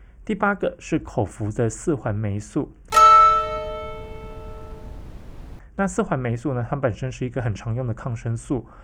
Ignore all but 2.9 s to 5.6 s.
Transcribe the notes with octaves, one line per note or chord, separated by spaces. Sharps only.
A4 D#5 E6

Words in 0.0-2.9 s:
第八个是口服的四环霉素。